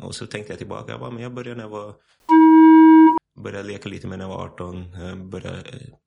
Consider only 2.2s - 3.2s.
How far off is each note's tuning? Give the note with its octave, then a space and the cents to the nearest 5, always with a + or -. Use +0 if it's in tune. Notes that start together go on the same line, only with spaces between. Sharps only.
D#4 +45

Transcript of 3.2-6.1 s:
började leka lite med när jag var 18. eh, Började